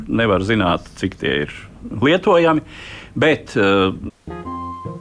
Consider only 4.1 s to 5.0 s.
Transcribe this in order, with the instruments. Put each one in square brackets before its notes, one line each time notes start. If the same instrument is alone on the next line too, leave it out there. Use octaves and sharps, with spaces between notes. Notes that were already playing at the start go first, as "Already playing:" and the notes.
[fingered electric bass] D#2 F3 [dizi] G#4
[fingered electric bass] F2 C4 [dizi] C6
[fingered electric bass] A2 D#3 F3